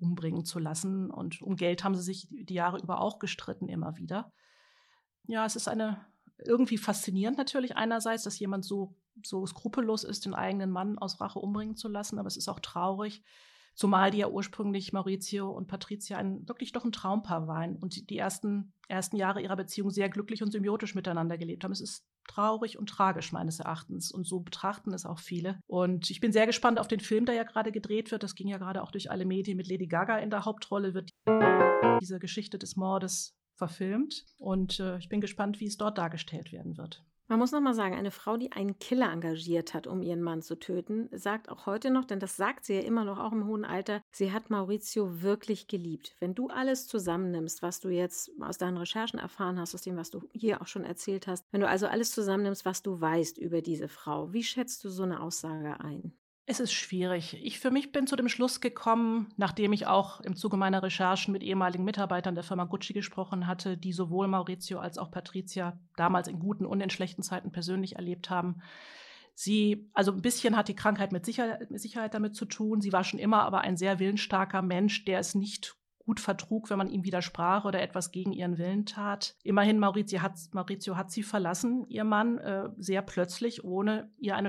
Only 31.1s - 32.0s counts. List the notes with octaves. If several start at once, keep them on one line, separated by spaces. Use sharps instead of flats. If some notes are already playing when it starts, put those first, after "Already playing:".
A3 F5
F#3 C#4 D4 G#4
F4 C5
A#2 A#3 B3